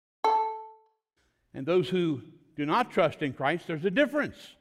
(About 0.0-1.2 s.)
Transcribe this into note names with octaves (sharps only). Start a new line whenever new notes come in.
A4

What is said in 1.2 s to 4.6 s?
And those who do not trust in Christ, there's a difference